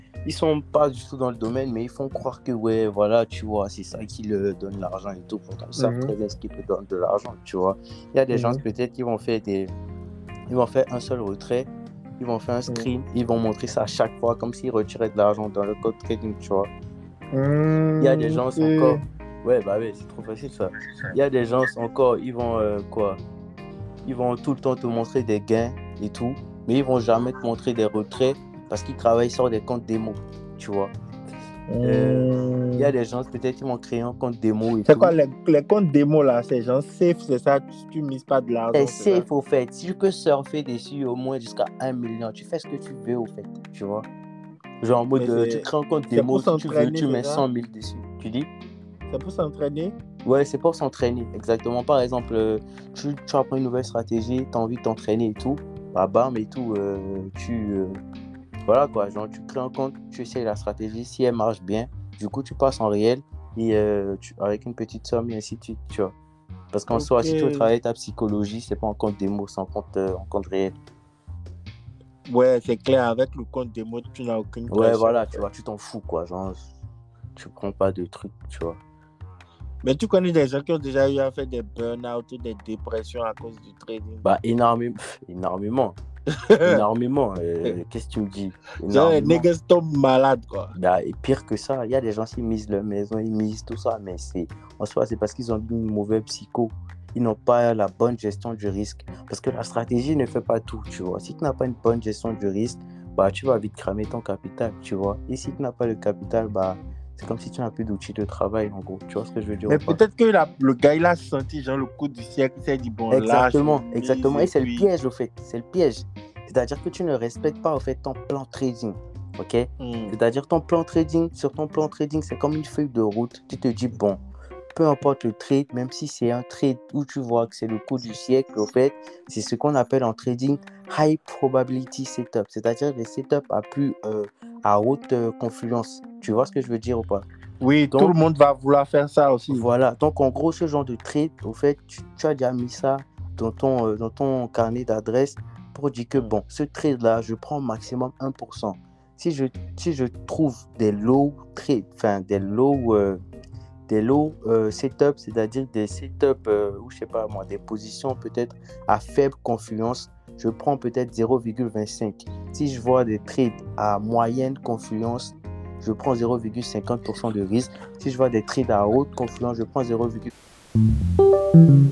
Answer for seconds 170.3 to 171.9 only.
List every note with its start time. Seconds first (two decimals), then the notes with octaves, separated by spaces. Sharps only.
170.75 A2
170.89 C#2
171.01 F2
171.19 G4
171.33 D5
171.54 E3
171.68 C#3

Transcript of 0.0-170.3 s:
ils sont pas du tout dans le domaine, mais ils font croire que, ouais, voilà, tu vois, c'est ça qui leur donne l'argent et tout. Pourtant, ils savent Mhm. très bien ce qui te donne de l'argent, tu vois. Il y a des gens, Mhm. peut-être, qui vont faire des. Ils vont faire un seul retrait, ils vont faire un screen, ils vont montrer ça à chaque fois, comme s'ils retiraient de l'argent dans le code trading, tu vois. Il y a des gens, encore. Ouais, bah ouais, c'est trop facile ça. Il y a des gens, encore, ils vont euh, quoi Ils vont tout le temps te montrer des gains et tout, mais ils vont jamais te montrer des retraits parce qu'ils travaillent sur des comptes démo, tu vois. Euh, Il y a des gens, peut-être, qui vont créer un compte démo C'est quoi les, les comptes démo là C'est genre safe, c'est ça Tu, tu mises pas de l'argent. C'est safe au fait. Si tu peux surfer dessus au moins jusqu'à 1 million, tu fais ce que tu veux au fait, tu vois. Genre en mode, euh, tu crées un compte démo, si tu veux, s'entraîner, tu mets c'est ça? 100 000 dessus. Tu dis? C'est pour s'entraîner? Ouais, c'est pour s'entraîner, exactement. Par exemple, euh, tu, tu apprends une nouvelle stratégie, tu as envie de t'entraîner et tout, bah bam et tout, euh, tu. euh, voilà quoi, genre tu crées un compte, tu essayes la stratégie, si elle marche bien, du coup tu passes en réel et euh, tu- avec une petite somme et ainsi de suite, tu vois. Parce qu'en soi, si tu veux travailler ta psychologie, c'est pas en compte démo, c'est en compte, euh, en compte réel. Ouais, c'est clair. Avec le compte démo, tu n'as aucune Ouais, voilà, tu vois, tu t'en fous quoi, genre tu prends pas de trucs, tu vois. Mais tu connais des gens qui ont déjà eu à faire des burn-out ou des dépressions à cause du trading? Bah énormément, énormément, énormément. euh, Qu'est-ce que tu me dis? Les niggas tombent malades, quoi. Bah, et pire que ça, il y a des gens qui misent leur maison, ils misent tout ça, mais c'est en soi, c'est parce qu'ils ont une mauvaise psycho. Ils n'ont pas la bonne gestion du risque. Parce que la stratégie ne fait pas tout, tu vois. Si tu n'as pas une bonne gestion du risque, bah, tu vas vite cramer ton capital, tu vois. Et si tu n'as pas le capital, bah, c'est comme si tu n'as plus d'outils de travail, en gros. Tu vois ce que je veux dire Mais peut-être que la- le gars, il a senti genre le coup du siècle, il s'est dit, bon, là, Exactement, je exactement. Et c'est le piège, au fait. C'est le piège. C'est-à-dire que tu ne respectes pas, au fait, ton plan trading. OK? Hmm. C'est-à-dire ton plan trading, sur ton plan trading, c'est comme une feuille de route. Tu te dis, bon, peu importe le trade, même si c'est un trade où tu vois que c'est le coup du siècle, au fait, c'est ce qu'on appelle en trading high probability setup, c'est-à-dire des setups à plus euh, à haute euh, confluence. Tu vois ce que je veux dire ou pas? Oui, Donc- tout le monde va vouloir faire ça aussi. Voilà. Donc, en gros, ce genre de trade, au fait, tu, tu as déjà mis ça dans ton, euh, dans ton carnet d'adresse pour dire que, bon, ce trade-là, je prends maximum 1%. Si je, si je trouve des low trades, enfin, des low, des low euh, setups, c'est-à-dire des setups, euh, ou je sais pas moi, des positions peut-être à faible confluence, je prends peut-être 0,25. Si je vois des trades à moyenne confluence, je prends 0,50% de risque. Si je vois des trades à haute confluence, je prends 0,